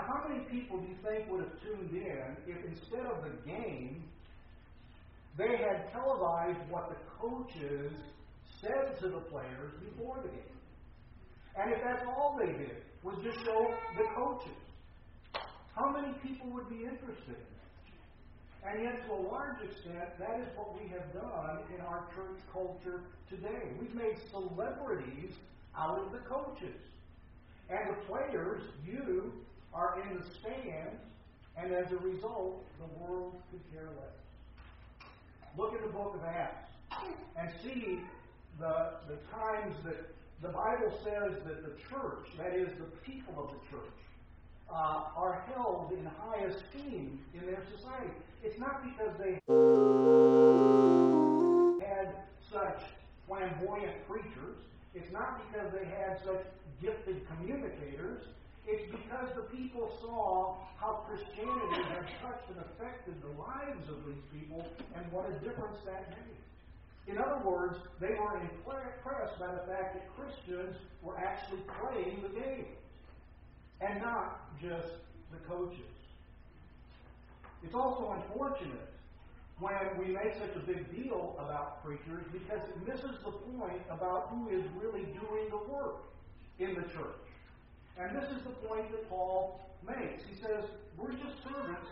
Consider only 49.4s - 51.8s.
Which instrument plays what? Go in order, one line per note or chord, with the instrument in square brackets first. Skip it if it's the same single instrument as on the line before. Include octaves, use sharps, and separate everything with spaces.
[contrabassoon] C3 [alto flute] A#4
[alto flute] G#4
A#4
A#4
F4
G#4
F4
D#4
F4